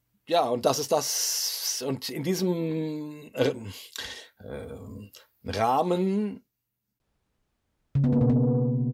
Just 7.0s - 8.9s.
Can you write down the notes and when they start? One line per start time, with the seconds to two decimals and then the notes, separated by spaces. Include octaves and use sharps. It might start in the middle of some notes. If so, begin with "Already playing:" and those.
7.95 C#3
8.04 B3
8.12 A#3
8.21 B2
8.30 B3